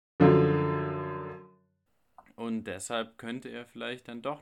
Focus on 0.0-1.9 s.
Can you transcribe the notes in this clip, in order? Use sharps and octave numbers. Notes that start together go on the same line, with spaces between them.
F#2 D3 F3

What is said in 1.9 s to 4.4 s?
Und deshalb könnte er vielleicht dann doch